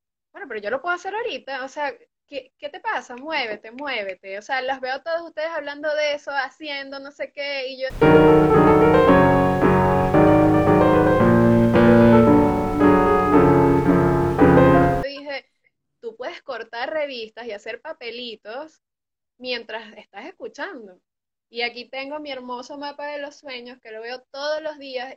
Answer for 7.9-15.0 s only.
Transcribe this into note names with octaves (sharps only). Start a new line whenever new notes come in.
G2 D#3 F#3 A#4
A#4
A4
A4
G2 D#3 F#3 G#4
A4
A#4
C5
F#2 C#3 F#3 C#5
F#2 C#3 F#3
G#2 D#3 F#3 D5
D5
D5
G#2 D#3 F#3 D5
C5
B4
C5
A#2 F3
A#2 F3 B4
B4
B4
A4
G2 D3 F#3
G2 D3 F#3 G#4
G#4
F#2 C#3 F3 A4
F#2 C#3 F3
F2 C#3 F3 B4
C5
F5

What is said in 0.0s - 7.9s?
bueno, pero yo lo puedo hacer ahorita, o sea, ¿qué, ¿qué te pasa? Muévete, muévete. O sea, las veo todos ustedes hablando de eso, haciendo no sé qué, y yo